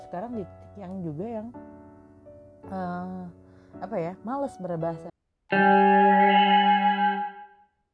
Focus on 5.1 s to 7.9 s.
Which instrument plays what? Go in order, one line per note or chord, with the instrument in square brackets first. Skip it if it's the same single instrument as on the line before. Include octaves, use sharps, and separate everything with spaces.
[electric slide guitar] G3 [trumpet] G#5